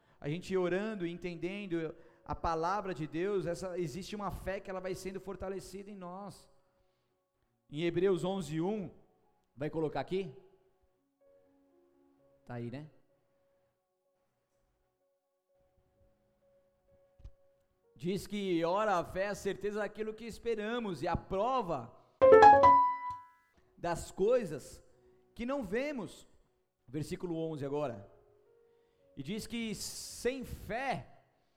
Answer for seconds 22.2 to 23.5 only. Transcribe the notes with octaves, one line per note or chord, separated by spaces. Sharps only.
C5
A4
G#5
C#5
B5